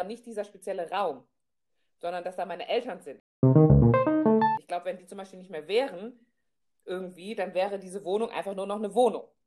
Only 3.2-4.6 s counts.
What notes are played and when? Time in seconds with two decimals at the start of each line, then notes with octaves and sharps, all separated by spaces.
3.43 C3
3.56 D#3
3.70 C#2
3.82 A#2
3.94 C5
4.07 D#4
4.26 A3
4.42 A5